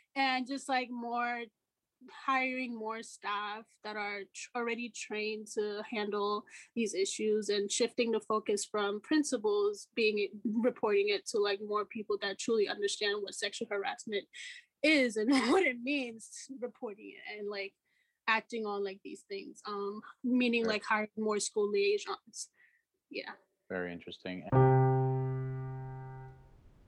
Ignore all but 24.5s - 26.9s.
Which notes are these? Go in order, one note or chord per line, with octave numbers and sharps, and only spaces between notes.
C3 G4